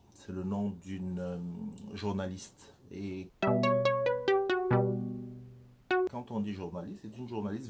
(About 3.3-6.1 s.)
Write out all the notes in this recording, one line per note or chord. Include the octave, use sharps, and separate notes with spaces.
B2 G3 E5
C#5
C#5
B4
G4
F#4
B2 G3
F#4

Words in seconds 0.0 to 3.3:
C'est le nom d'une euh, journaliste. Et